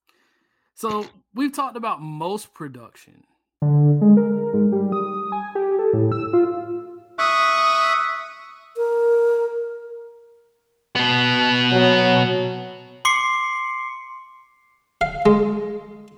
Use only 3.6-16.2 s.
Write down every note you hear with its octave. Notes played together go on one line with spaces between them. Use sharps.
D3
G#3
A#4
G#2
G3
D#6
G#5
G4
A4
A2
E6
F4
E5 C#6 D#6 F#6
A#4
B2 B3
F#3
C6 D6 C7 C#7
F5
G#3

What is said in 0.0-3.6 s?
So we've talked about most production.